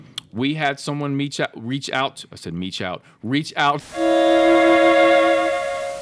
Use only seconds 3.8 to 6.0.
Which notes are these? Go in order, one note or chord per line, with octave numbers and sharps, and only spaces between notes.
E4 C#5 D#5 F5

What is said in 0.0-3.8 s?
we had someone reach out, reach out. I said reach out, reach out.